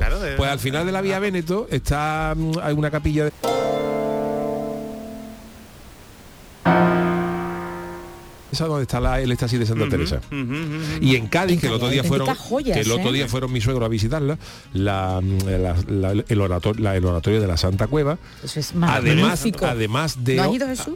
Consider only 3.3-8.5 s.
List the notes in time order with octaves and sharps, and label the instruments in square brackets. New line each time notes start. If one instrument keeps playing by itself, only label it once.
[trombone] D3 [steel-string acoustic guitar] A3 F5 [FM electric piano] C4 A#4 E5
[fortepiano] A#1 F2 F3 D#4 E4 F#5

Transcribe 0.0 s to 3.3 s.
claro, de- Pues al final de la vía Veneto está mm, hay una capilla de